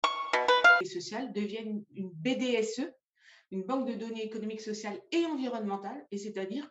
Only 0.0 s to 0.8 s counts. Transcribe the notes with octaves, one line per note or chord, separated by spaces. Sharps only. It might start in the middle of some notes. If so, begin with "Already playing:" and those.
C#6
B2
B4
F5